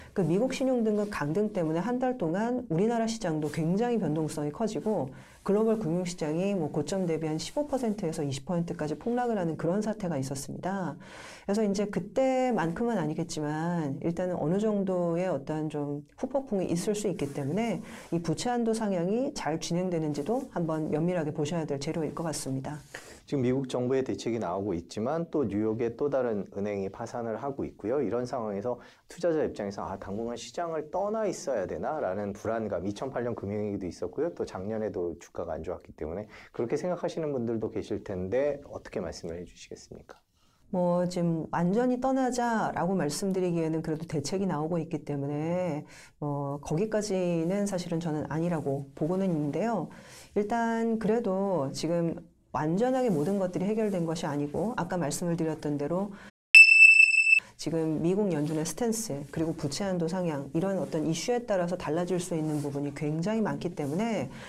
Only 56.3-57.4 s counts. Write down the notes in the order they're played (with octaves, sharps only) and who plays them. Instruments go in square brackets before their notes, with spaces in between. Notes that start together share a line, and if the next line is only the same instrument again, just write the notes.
[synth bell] E7